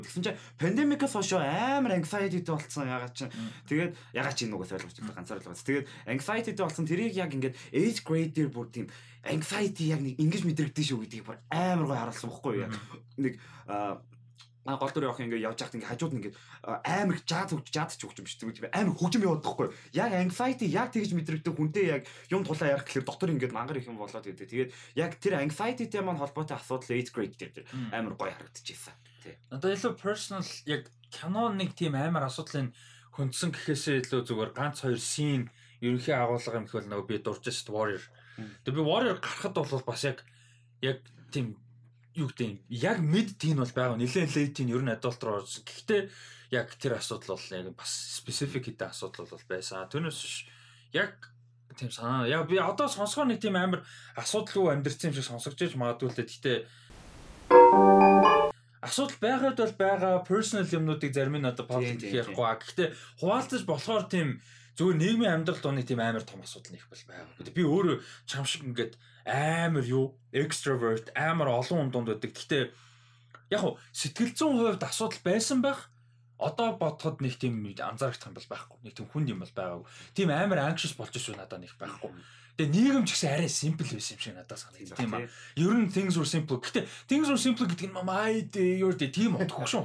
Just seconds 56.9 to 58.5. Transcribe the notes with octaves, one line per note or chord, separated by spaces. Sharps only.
F#4 B4 A#5
G3 D4 G4
A5
G#4 A4 D5 A5 C6